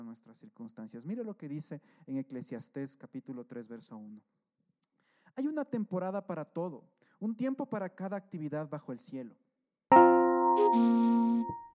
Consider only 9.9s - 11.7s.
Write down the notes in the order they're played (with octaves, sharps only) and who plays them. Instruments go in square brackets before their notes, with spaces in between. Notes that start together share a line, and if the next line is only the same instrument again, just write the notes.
[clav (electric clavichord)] C4 F4 [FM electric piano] A#5
[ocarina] G#4
A#3